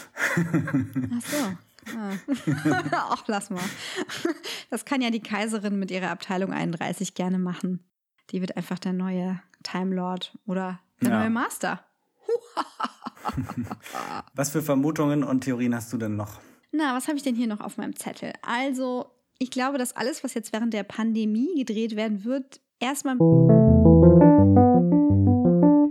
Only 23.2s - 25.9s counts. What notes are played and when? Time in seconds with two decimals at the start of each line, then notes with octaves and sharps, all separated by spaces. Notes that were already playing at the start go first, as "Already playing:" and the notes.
Already playing: E3
23.32 C3
23.49 A3
23.67 E2
23.85 E3
24.02 F3
24.21 D4
24.38 G2
24.56 B3
24.74 F3
24.92 D4
25.10 G2
25.27 B3
25.45 F3
25.63 D4